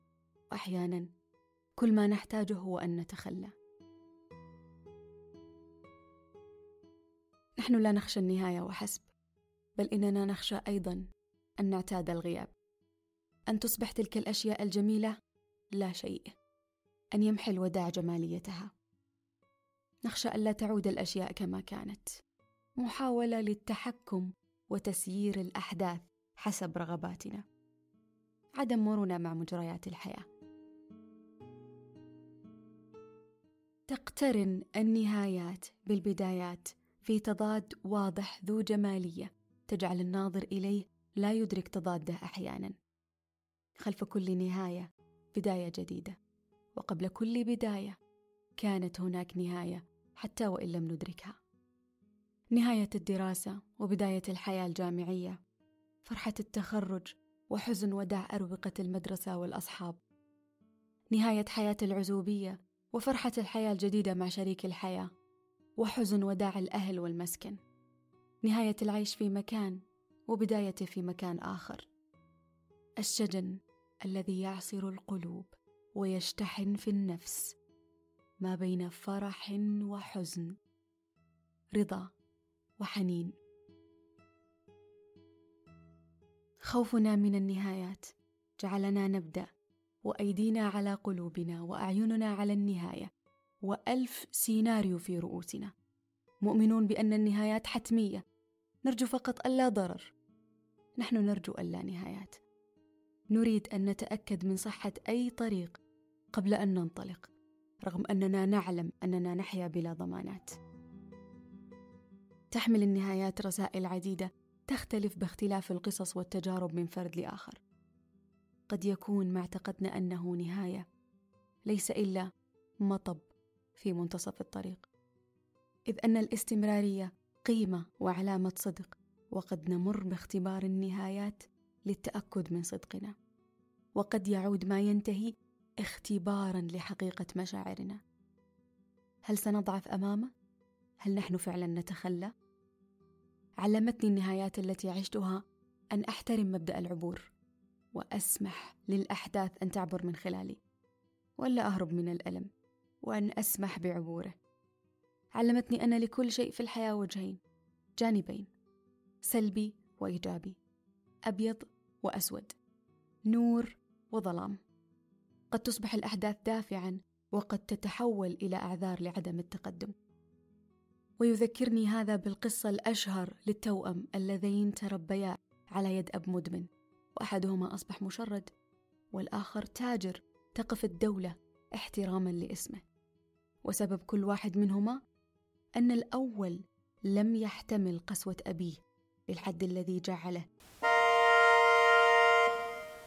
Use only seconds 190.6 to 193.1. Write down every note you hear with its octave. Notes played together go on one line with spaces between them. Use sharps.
A#4 D#5 F5 A#5 C6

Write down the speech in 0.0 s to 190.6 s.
واحيانا كل ما نحتاجه هو أن نتخلى. نحن لا نخشى النهاية وحسب بل إننا نخشى أيضا أن نعتاد الغياب. أن تصبح تلك الأشياء الجميلة لا شيء. أن يمحي الوداع جماليتها. نخشى الا تعود الأشياء كما كانت. محاولة للتحكم وتسيير الأحداث حسب رغباتنا. عدم مرونة مع مجريات الحياة. تقترن النهايات بالبدايات في تضاد واضح ذو جمالية تجعل الناظر إليه لا يدرك تضاده أحيانا. خلف كل نهاية بداية جديدة وقبل كل بداية كانت هناك نهاية حتى وإن لم ندركها. نهاية الدراسة وبداية الحياة الجامعية. فرحة التخرج وحزن وداع أروقة المدرسة والأصحاب. نهاية حياة العزوبية وفرحة الحياة الجديدة مع شريك الحياة وحزن وداع الأهل والمسكن. نهاية العيش في مكان وبدايته في مكان آخر. الشجن الذي يعصر القلوب ويشتحن في النفس ما بين فرح وحزن. رضا. وحنين. خوفنا من النهايات. جعلنا نبدأ. وأيدينا على قلوبنا وأعيننا على النهاية. وألف سيناريو في رؤوسنا. مؤمنون بأن النهايات حتمية. نرجو فقط ألا ضرر. نحن نرجو ألا نهايات. نريد أن نتأكد من صحة أي طريق قبل أن ننطلق رغم أننا نعلم أننا نحيا بلا ضمانات. تحمل النهايات رسائل عديدة تختلف باختلاف القصص والتجارب من فرد لآخر. قد يكون ما اعتقدنا أنه نهاية ليس إلا مطب في منتصف الطريق. إذ أن الاستمرارية قيمة وعلامة صدق وقد نمر باختبار النهايات للتأكد من صدقنا. وقد يعود ما ينتهي اختبارا لحقيقة مشاعرنا. هل سنضعف أمامه؟ هل نحن فعلا نتخلى؟ علمتني النهايات التي عشتها أن أحترم مبدأ العبور وأسمح للأحداث أن تعبر من خلالي ولا أهرب من الألم وأن أسمح بعبوره. علمتني أن لكل شيء في الحياة وجهين جانبين سلبي وإيجابي أبيض وأسود نور وظلام. قد تصبح الأحداث دافعا وقد تتحول إلى أعذار لعدم التقدم. ويذكرني هذا بالقصة الأشهر للتوأم اللذين تربيا على يد أب مدمن وأحدهما أصبح مشرد والآخر تاجر تقف الدولة احتراما لاسمه. وسبب كل واحد منهما أن الأول لم يحتمل قسوة أبيه للحد الذي جعله